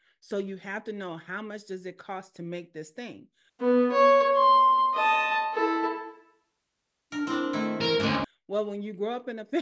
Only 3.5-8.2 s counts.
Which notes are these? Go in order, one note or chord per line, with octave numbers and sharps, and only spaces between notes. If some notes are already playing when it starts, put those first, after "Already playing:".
B3
C#5
C6
D#5 A5
E4 A4
D4 A#4
C4 D4 E4
D#3 A3 E4
E3 A#4
D2 G#2 G#3 A#3 C#4